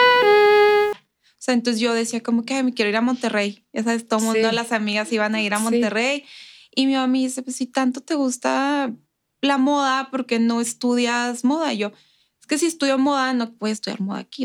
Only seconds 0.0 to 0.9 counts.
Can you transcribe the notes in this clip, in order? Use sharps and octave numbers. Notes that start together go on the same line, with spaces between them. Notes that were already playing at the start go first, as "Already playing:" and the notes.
Already playing: B4
G#4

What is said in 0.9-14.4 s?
O sea, entonces yo decía como que "Ay, me quiero ir a Monterrey. Ya sabes, todo el mundo, las amigas iban a ir a Sí. Monterrey. Y mi mamá me dice, pues si tanto te gusta la moda, ¿por qué no estudias moda? Y yo, que si estudio moda, no puedo estudiar moda aquí.